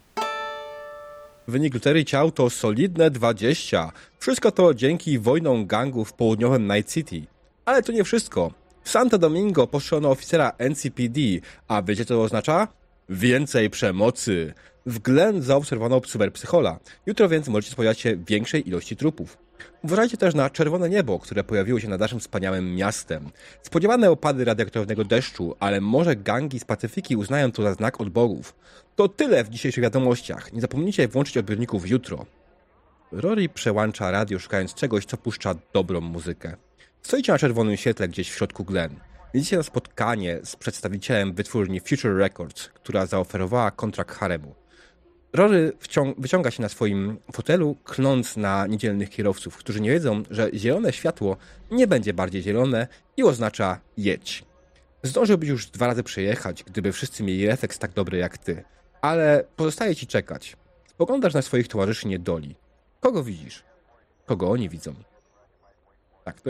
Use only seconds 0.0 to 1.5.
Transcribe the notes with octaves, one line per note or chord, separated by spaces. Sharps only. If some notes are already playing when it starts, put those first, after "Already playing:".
A4 D5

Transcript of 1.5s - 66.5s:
Wynik loterii ciał to solidne 20. Wszystko to dzięki wojnom gangów w południowym Night City. Ale to nie wszystko. W Santo Domingo postrzelono oficera NCPD, a wiecie co to oznacza? Więcej przemocy. W Glen zaobserwowano cyberpsychola. Jutro więc możecie spodziewać się większej ilości trupów. Uważajcie też na czerwone niebo, które pojawiło się nad naszym wspaniałym miastem. Spodziewane opady radioaktywnego deszczu, ale może gangi z Pacyfiki uznają to za znak od bogów. To tyle w dzisiejszych wiadomościach. Nie zapomnijcie włączyć odbiorników jutro. Rory przełącza radio szukając czegoś, co puszcza dobrą muzykę. Stoicie na czerwonym świetle gdzieś w środku Glen. Jedziecie na spotkanie z przedstawicielem wytwórni Future Records, która zaoferowała kontrakt haremu. Rory wyciąga się na swoim fotelu, kląc na niedzielnych kierowców, którzy nie wiedzą, że zielone światło nie będzie bardziej zielone i oznacza jedź. Zdążyłbyś już dwa razy przejechać, gdyby wszyscy mieli refleks tak dobry jak ty, ale pozostaje ci czekać. Spoglądasz na swoich towarzyszy niedoli. Kogo widzisz? Kogo oni widzą? Tak, to